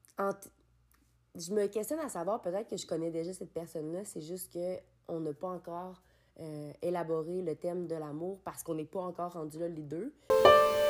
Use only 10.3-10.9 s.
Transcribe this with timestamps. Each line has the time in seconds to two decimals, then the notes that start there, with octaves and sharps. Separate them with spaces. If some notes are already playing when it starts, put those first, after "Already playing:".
Already playing: A4 C5
10.45 D5